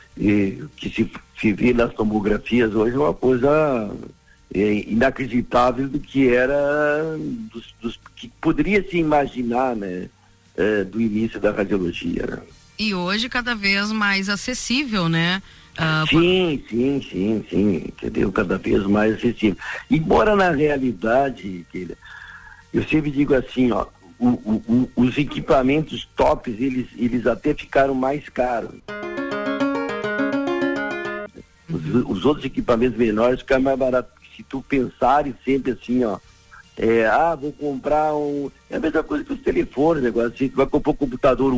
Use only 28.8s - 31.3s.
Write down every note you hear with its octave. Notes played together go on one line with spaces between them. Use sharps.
G#3
F4
C#4
G#3
C#4
C#4
A#4
G#3
G#3
C#4
C#4
F4
C#4
G#3
F4
G#3